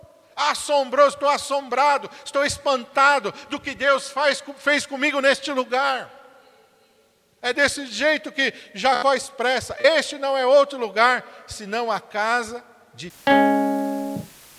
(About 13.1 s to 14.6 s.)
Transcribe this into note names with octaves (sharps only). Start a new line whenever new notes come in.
G#3 C#4